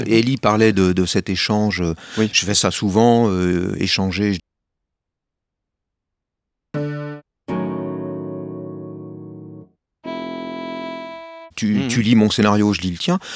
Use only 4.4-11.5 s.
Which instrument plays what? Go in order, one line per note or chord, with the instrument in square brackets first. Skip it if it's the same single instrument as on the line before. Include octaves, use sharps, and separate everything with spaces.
[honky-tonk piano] D3
[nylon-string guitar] A2 D#3 F#3 C#4
[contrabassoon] F1 [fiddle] E4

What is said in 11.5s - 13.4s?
Tu, Mhm. tu lis mon scénario, je lis le tien.